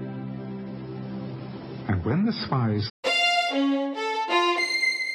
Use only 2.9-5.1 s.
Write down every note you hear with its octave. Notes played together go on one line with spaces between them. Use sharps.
F5
C#4
A4
F4
C7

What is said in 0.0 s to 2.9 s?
And when the spies